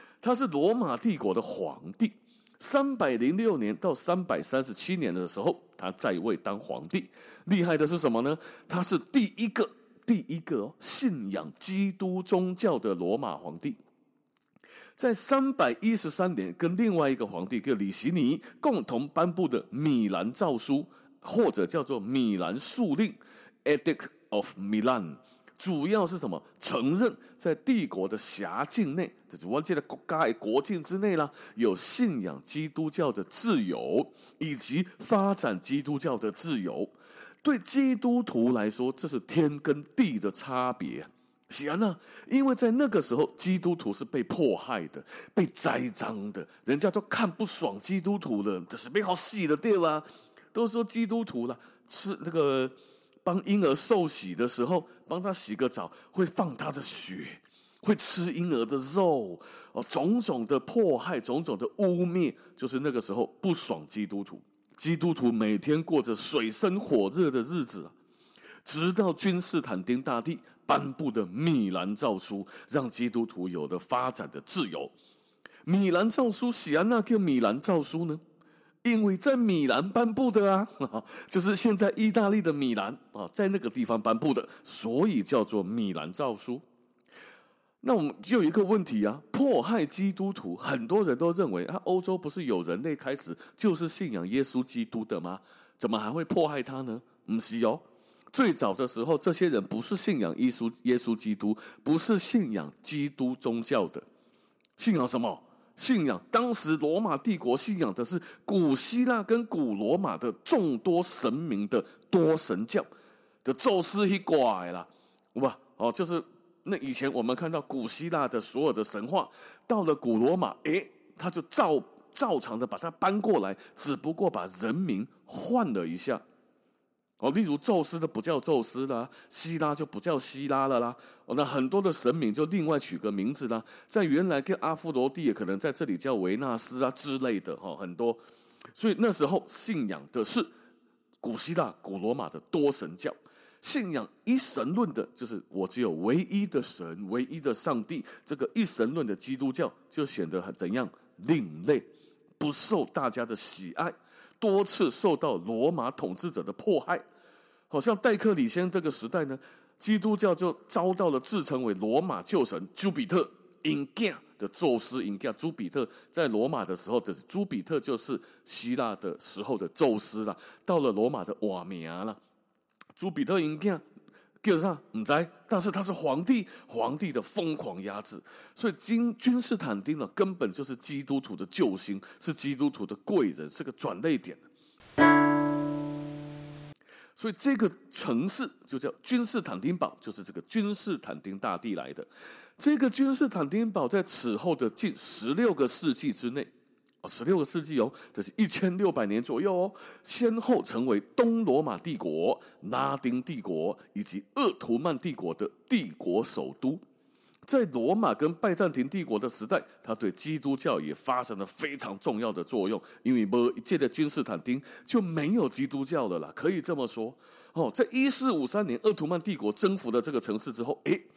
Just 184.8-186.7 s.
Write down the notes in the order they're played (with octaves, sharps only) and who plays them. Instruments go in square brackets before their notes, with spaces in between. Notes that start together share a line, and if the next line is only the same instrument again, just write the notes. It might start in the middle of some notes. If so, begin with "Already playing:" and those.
[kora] D3 D4 E4 C#5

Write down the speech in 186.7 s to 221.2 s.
所以这个城市就叫君士坦丁堡，就是这个君士坦丁大帝来的。这个君士坦丁堡在此后的近十六个世纪之内，哦，十六个世纪哦，这是一千六百年左右哦，先后成为东罗马帝国、拉丁帝国以及鄂图曼帝国的帝国首都。在罗马跟拜占庭帝国的时代，他对基督教也发生了非常重要的作用。因为某一届的君士坦丁就没有基督教的了，可以这么说。哦，在一四五三年，鄂图曼帝国征服了这个城市之后，诶，